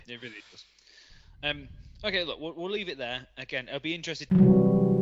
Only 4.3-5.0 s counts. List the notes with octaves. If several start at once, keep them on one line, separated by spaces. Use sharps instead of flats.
C3 E3 F#3 G3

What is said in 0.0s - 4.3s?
Yeah, it really does. Um, okay, look, we'll, we'll leave it there. Again, I'll be interested